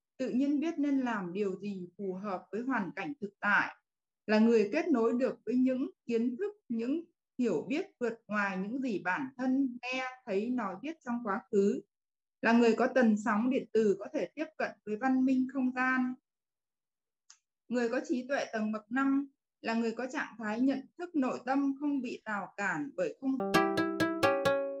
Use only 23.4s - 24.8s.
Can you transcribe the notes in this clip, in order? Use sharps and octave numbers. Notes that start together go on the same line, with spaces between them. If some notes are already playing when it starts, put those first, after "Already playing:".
Already playing: G3
E4 G4
E4
E4
C#4 G4
C#4